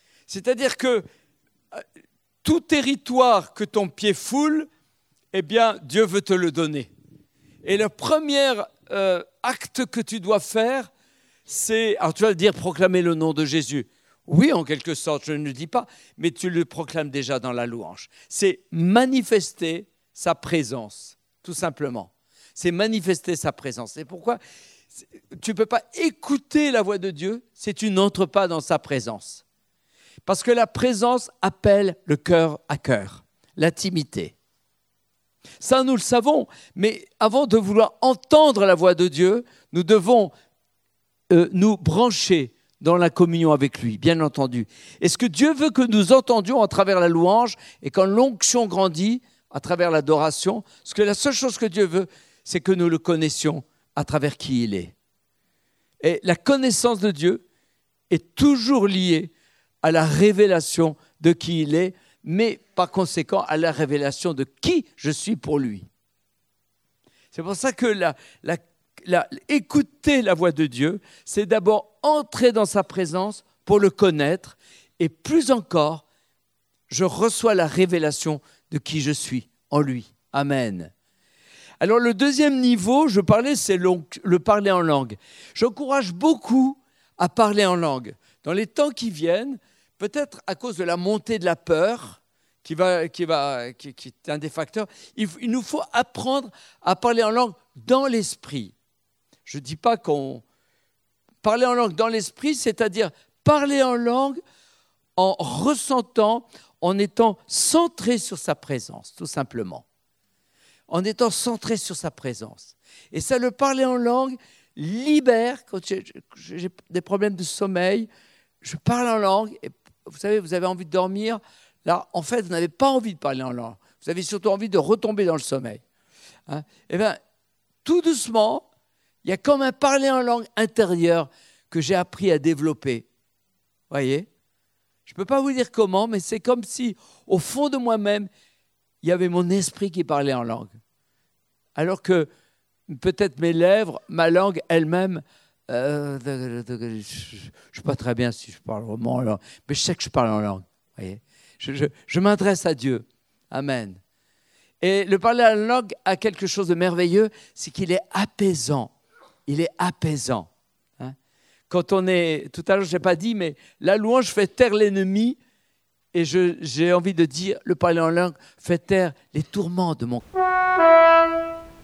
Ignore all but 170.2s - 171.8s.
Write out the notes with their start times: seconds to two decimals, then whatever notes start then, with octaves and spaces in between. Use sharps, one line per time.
170.36 F#4
170.78 E4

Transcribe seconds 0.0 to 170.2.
C'est-à-dire que euh, tout territoire que ton pied foule, eh bien, Dieu veut te le donner. Et le premier euh, acte que tu dois faire, c'est, alors tu vas dire proclamer le nom de Jésus. Oui, en quelque sorte, je ne le dis pas, mais tu le proclames déjà dans la louange. C'est manifester sa présence, tout simplement c'est manifester sa présence. C'est pourquoi? Tu ne peux pas écouter la voix de Dieu si tu n'entres pas dans sa présence. Parce que la présence appelle le cœur à cœur, l'intimité. Ça, nous le savons, mais avant de vouloir entendre la voix de Dieu, nous devons euh, nous brancher dans la communion avec lui, bien entendu. Et ce que Dieu veut que nous entendions à travers la louange, et quand l'onction grandit, à travers l'adoration, ce que la seule chose que Dieu veut, c'est que nous le connaissions à travers qui il est. Et la connaissance de Dieu est toujours liée à la révélation de qui il est, mais par conséquent à la révélation de qui je suis pour lui. C'est pour ça que écouter la voix de Dieu, c'est d'abord entrer dans sa présence pour le connaître, et plus encore, je reçois la révélation de qui je suis en lui. Amen. Alors le deuxième niveau, je parlais, c'est le, parler en langue. J'encourage beaucoup à parler en langue. Dans les temps qui viennent, peut-être à cause de la montée de la peur, qui, est un des facteurs, il, nous faut apprendre à parler en langue dans l'esprit. Je ne dis pas qu'on... Parler en langue dans l'esprit, c'est-à-dire parler en langue en ressentant, en étant centré sur sa présence, tout simplement en étant centré sur sa présence. Et ça, le parler en langue libère, quand j'ai des problèmes de sommeil, je parle en langue, et vous savez, vous avez envie de dormir, là, en fait, vous n'avez pas envie de parler en langue, vous avez surtout envie de retomber dans le sommeil. Hein. Eh bien, tout doucement, il y a comme un parler en langue intérieur que j'ai appris à développer. Voyez? Je ne peux pas vous dire comment, mais c'est comme si, au fond de moi-même, il y avait mon esprit qui parlait en langue. Alors que peut-être mes lèvres, ma langue elle-même, euh, je ne sais pas très bien si je parle vraiment en langue, mais je sais que je parle en langue. Voyez? Je, m'adresse à Dieu. Amen. Et le parler en langue a quelque chose de merveilleux, c'est qu'il est apaisant. Il est apaisant. Hein. Quand on est, tout à l'heure, je n'ai pas dit, mais la louange fait taire l'ennemi et j'ai envie de dire, le parler en langue fait taire les tourments de mon